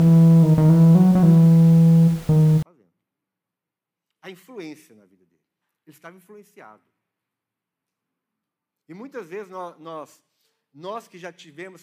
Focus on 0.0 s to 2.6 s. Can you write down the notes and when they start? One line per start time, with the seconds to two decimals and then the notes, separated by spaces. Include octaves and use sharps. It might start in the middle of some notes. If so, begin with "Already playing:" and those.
Already playing: E3
0.43 D#3
0.58 D#3
0.69 E3
0.95 F#3
1.15 F#3
1.23 E3
2.29 D#3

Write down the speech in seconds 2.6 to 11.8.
fazendo. A influência na vida dele. Ele estava influenciado. E muitas vezes nós, nós, nós que já tivemos